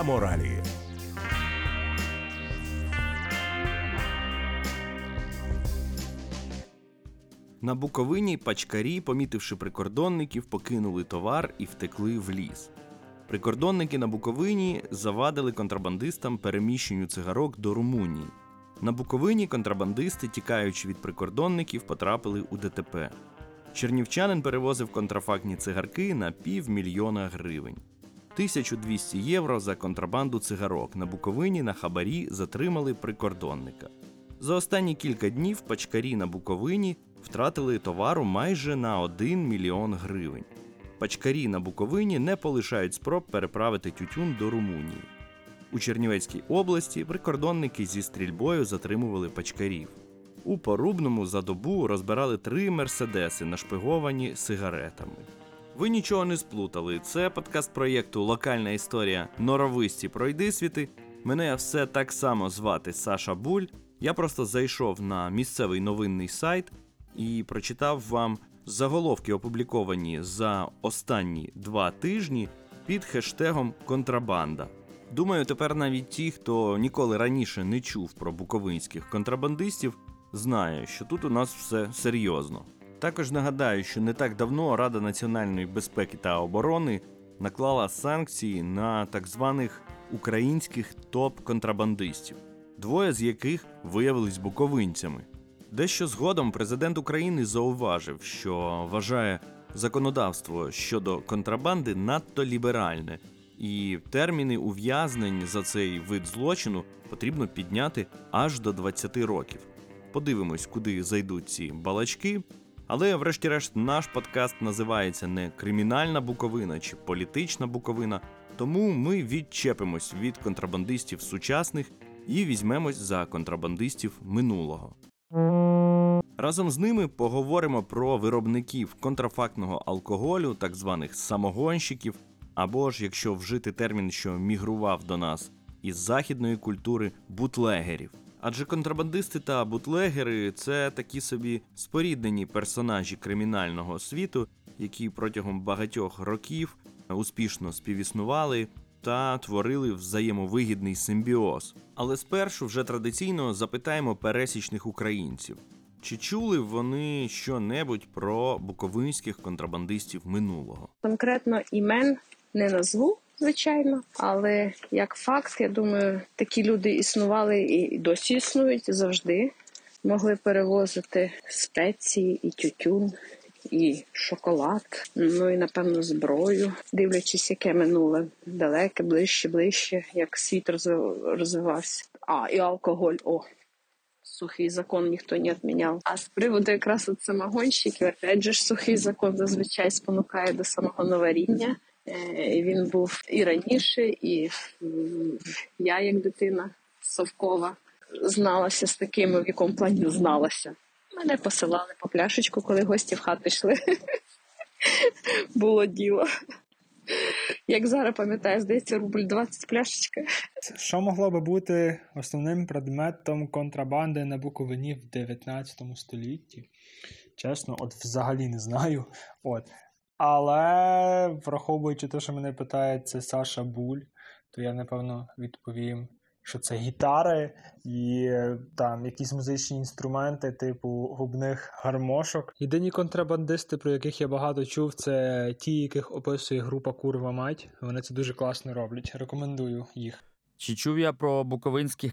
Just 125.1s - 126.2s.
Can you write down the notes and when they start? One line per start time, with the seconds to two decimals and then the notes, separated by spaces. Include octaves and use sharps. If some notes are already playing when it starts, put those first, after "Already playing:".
125.33 E3
125.51 F3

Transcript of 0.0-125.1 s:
моралі. На Буковині пачкарі, помітивши прикордонників, покинули товар і втекли в ліс. Прикордонники на Буковині завадили контрабандистам переміщенню цигарок до Румунії. На Буковині контрабандисти, тікаючи від прикордонників, потрапили у ДТП. Чернівчанин перевозив контрафактні цигарки на півмільйона гривень. 1200 євро за контрабанду цигарок на Буковині на хабарі затримали прикордонника. За останні кілька днів пачкарі на Буковині втратили товару майже на 1 мільйон гривень. Пачкарі на Буковині не полишають спроб переправити тютюн до Румунії. У Чернівецькій області прикордонники зі стрільбою затримували пачкарів. У Порубному за добу розбирали три мерседеси, нашпиговані сигаретами. Ви нічого не сплутали. Це подкаст проєкту Локальна історія Норовисті пройдисвіти. Мене все так само звати Саша Буль. Я просто зайшов на місцевий новинний сайт і прочитав вам заголовки, опубліковані за останні два тижні під хештегом Контрабанда. Думаю, тепер навіть ті, хто ніколи раніше не чув про буковинських контрабандистів, знає, що тут у нас все серйозно. Також нагадаю, що не так давно Рада національної безпеки та оборони наклала санкції на так званих українських топ-контрабандистів, двоє з яких виявились буковинцями. Дещо згодом президент України зауважив, що вважає законодавство щодо контрабанди надто ліберальне, і терміни ув'язнень за цей вид злочину потрібно підняти аж до 20 років. Подивимось, куди зайдуть ці балачки. Але, врешті-решт, наш подкаст називається не Кримінальна Буковина чи Політична Буковина, тому ми відчепимось від контрабандистів сучасних і візьмемось за контрабандистів минулого.